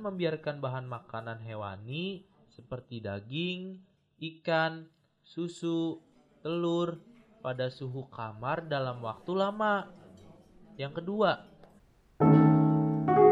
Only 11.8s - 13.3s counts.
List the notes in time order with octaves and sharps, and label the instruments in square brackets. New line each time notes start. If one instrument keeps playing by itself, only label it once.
[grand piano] D#3 A3 C#4 [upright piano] A4
[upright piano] F#4
G#4